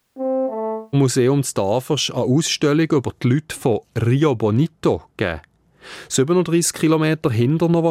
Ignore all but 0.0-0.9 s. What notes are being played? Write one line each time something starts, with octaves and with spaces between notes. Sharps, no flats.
C4
A3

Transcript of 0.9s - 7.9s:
Museum zu Tafers eine Ausstellung über die Leute von Rio Bonito gegeben. 37 Kilometer hinter Nova